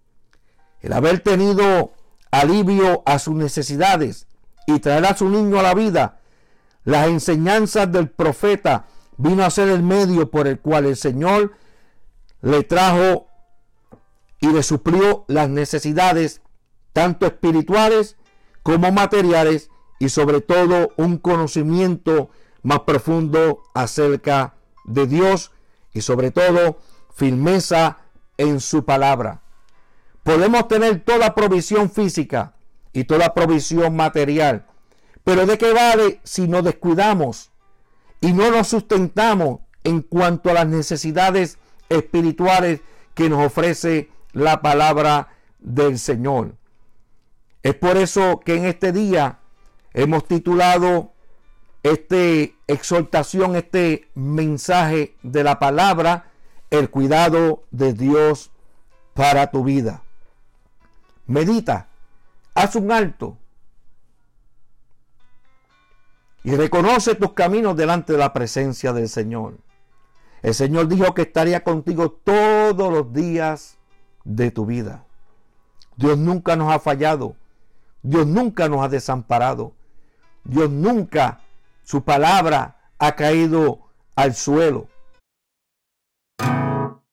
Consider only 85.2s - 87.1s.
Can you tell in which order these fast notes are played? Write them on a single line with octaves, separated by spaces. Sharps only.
A2 C#3 E2